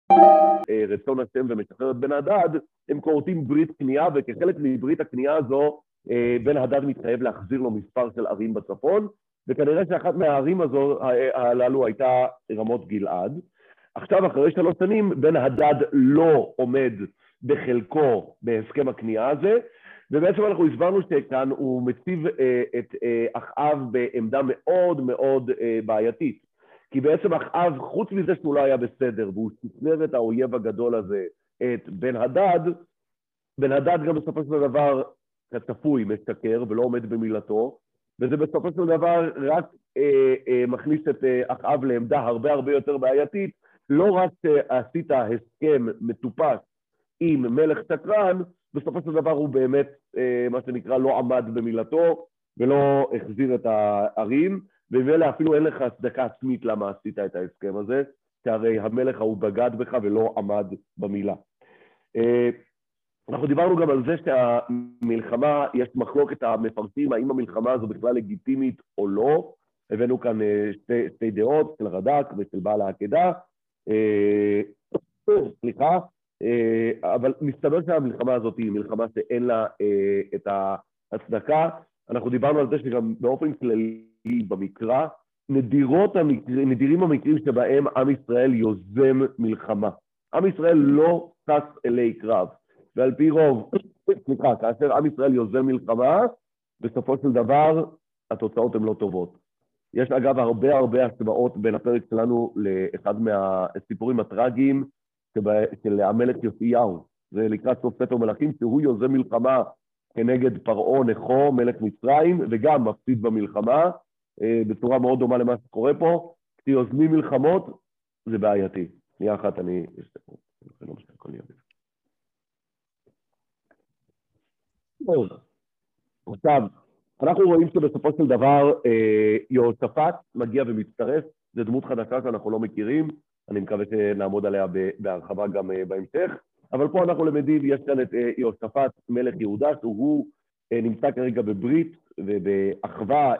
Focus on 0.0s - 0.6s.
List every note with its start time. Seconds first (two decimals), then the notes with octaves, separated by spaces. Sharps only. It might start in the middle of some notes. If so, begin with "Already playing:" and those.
0.10 G5
0.16 E4
0.22 D#5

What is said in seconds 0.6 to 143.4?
אה, רצון השם ומשחרר את בן הדד, הם כורתים ברית כניעה, וכחלק מברית הכניעה הזו, אה, בן הדד מתחייב להחזיר לו מספר של ערים בצפון, וכנראה שאחת מהערים הזו, הללו הייתה רמות גלעד. עכשיו, אחרי שלוש שנים, בן הדד לא עומד בחלקו בהסכם הכניעה הזה, ובעצם אנחנו הסברנו שכאן הוא מציב אה, את אה, אחאב בעמדה מאוד מאוד אה, בעייתית. כי בעצם אחאב, חוץ מזה שהוא לא היה בסדר, והוא שחרר את האויב הגדול הזה, את בן הדד, בן הדד גם בסופו של דבר כצפוי משקר ולא עומד במילתו, וזה בסופו של דבר רק אה, אה, מכניס את אה, אחאב לעמדה הרבה הרבה יותר בעייתית, לא רק שעשית הסכם מטופש עם מלך שקרן, בסופו של דבר הוא באמת, אה, מה שנקרא, לא עמד במילתו ולא החזיר את הערים, וממילא אפילו אין לך הצדקה עצמית למה עשית את ההסכם הזה, שהרי המלך ההוא בגד בך ולא עמד במילה. אה, אנחנו דיברנו גם על זה שהמלחמה, יש מחלוקת המפרסים, האם המלחמה הזו בכלל לגיטימית או לא. הבאנו כאן אה, שתי, שתי דעות, של רד"ק ושל בעל העקדה. סליחה, אבל מסתבר שהמלחמה הזאת היא מלחמה שאין לה את ההצדקה. אנחנו דיברנו על זה שגם באופן כללי במקרא, נדירות המקרים, נדירים המקרים שבהם עם ישראל יוזם מלחמה. עם ישראל לא טס אלי קרב. ועל פי רוב, סליחה, כאשר עם ישראל יוזם מלחמה, בסופו של דבר התוצאות הן לא טובות. יש אגב הרבה הרבה השוואות בין הפרק שלנו לאחד מהסיפורים הטראגיים של המלך יוסיהו. זה לקראת סוף ספר מלכים, שהוא יוזם מלחמה כנגד פרעה נכו, מלך מצרים, וגם מפסיד במלחמה, אה, בצורה מאוד דומה למה שקורה פה. כשיוזמים מלחמות, זה בעייתי. שנייה אחת, אני... לא. עכשיו, אנחנו רואים שבסופו של דבר אה, יהושפט מגיע ומצטרף, זו דמות חדשה שאנחנו לא מכירים, אני מקווה שנעמוד עליה בהרחבה גם אה, בהמשך, אבל פה אנחנו למדים, יש כאן את אה, יהושפט מלך יהודה, שהוא נמצא כרגע בברית ובאחווה